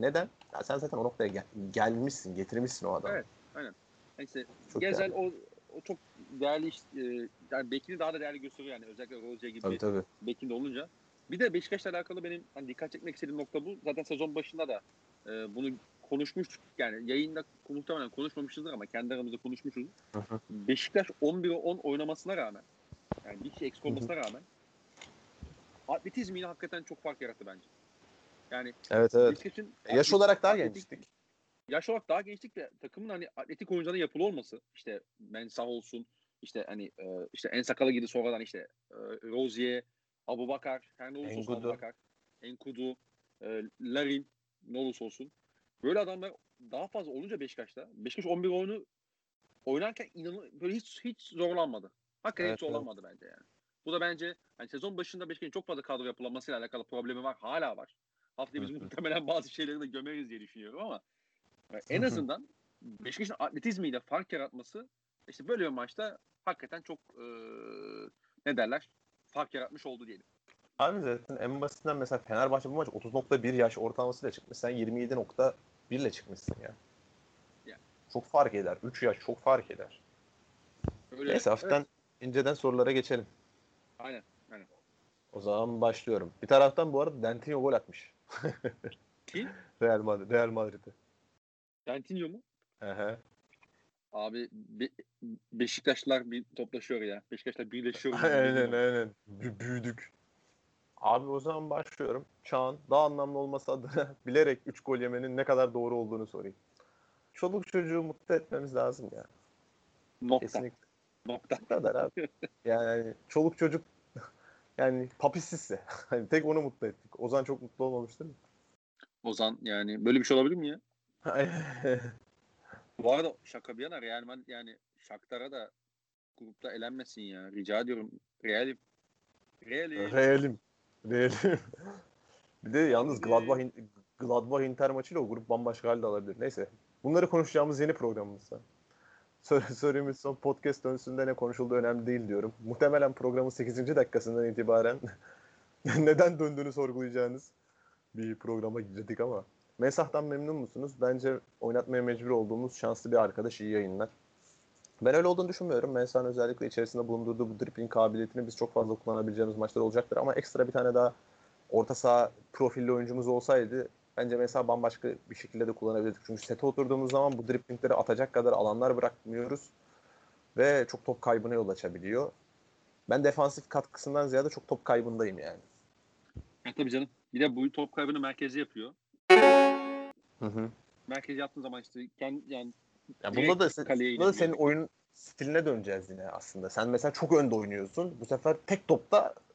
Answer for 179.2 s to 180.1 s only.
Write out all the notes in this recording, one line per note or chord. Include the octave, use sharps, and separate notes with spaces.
F#4
A3
C#4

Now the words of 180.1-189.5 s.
Hı hı. Merkeze yaptığın zaman işte kendi yani Ya bunda da, se- kaleye bunda da senin oyun stiline döneceğiz yine aslında. Sen mesela çok önde oynuyorsun. Bu sefer tek topta